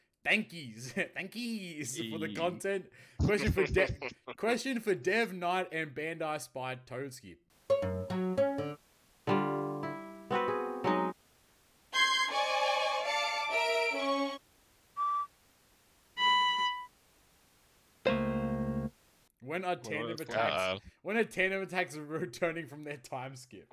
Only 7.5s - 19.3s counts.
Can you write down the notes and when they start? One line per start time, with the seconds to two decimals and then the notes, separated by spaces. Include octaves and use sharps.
7.70 C#5
7.82 F#2
8.10 F#3
8.38 C#4
8.58 D3
9.27 D3 G3 F4
9.83 E4
10.31 B3 C4 F#4 B4
10.48 G#4
10.84 F#3 G#3 D#4
11.94 C6 G6 G#6 C7
12.33 C5 D5 D#5 G#5 C#6
13.05 D5 F5 A5 D6 C#7
13.49 A#4 E5 D7
13.97 C#4 C#6
14.97 D6
16.19 B5
18.07 C#2 A3 A#3 C5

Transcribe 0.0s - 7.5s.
Thankies, thankies for the content. Question for De- question for Dev Knight and Bandai Spy Toadski.